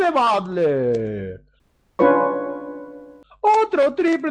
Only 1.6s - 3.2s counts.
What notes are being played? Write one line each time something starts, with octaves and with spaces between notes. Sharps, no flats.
C#4 D4 F4 B4 C#5 C#6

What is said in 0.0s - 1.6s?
de Butler.